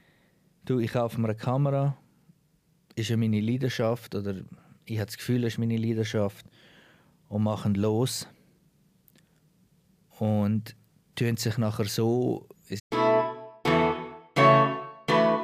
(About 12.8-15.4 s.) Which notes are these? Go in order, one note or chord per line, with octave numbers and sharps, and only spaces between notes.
B2 A3 E4
E2 E3 B3 F#4 A4
C#3 E3 A3 F#4 C#5
E3 A3 F#4 B4